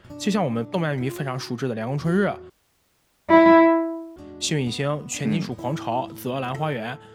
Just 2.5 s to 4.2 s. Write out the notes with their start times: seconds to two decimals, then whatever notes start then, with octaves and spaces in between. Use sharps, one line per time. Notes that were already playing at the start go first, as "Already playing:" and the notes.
3.29 E4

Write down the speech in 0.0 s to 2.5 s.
就像我们动漫迷非常熟知的《凉宫春日》